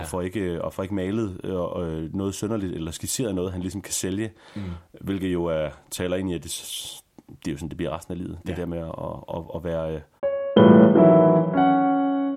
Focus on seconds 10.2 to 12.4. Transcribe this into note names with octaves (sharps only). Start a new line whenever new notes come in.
C#5
E1 A2 G3 F4 B4 G7
D#3 E3 F#3 E4
C#4 F#5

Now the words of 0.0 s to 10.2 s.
for, ikke, og for ikke malet øh, øh, noget synderligt, eller skitseret noget, han ligesom kan sælge. Mm. Hvilket jo er, taler ind i, at det, det er jo sådan, det bliver resten af livet. Det Ja. der med at, at, at, være, øh,